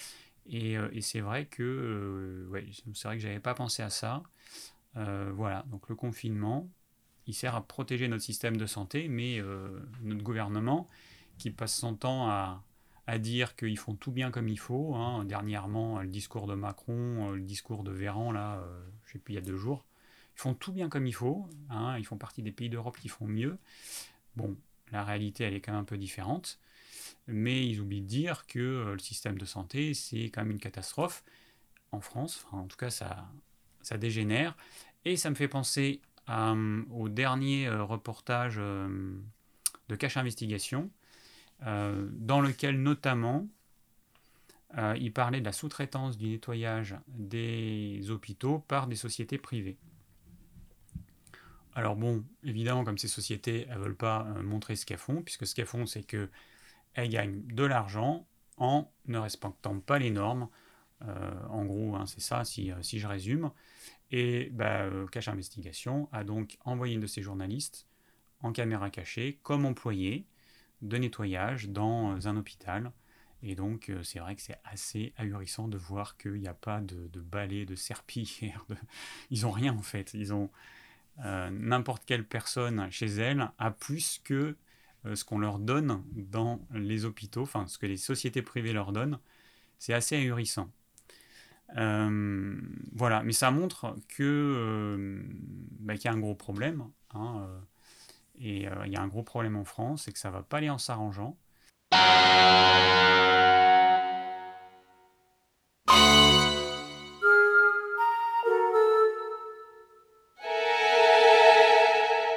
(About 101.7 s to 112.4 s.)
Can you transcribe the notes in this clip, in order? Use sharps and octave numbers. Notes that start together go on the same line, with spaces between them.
F#4 A#4
D2 F#5 B5 C6 D#6
G#4 D#6 F6
A#5
F#4 A4 A#4 A#5
A4 E6
A4 A#4 E5 F#5 G#5